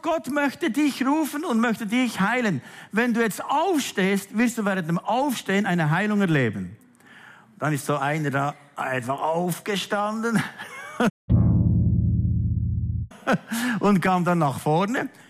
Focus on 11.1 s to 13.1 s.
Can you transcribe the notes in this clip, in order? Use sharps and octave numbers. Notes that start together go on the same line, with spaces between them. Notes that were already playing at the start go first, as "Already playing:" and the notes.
A#1 E2 G2 A#2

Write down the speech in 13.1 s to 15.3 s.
und kam dann nach vorne.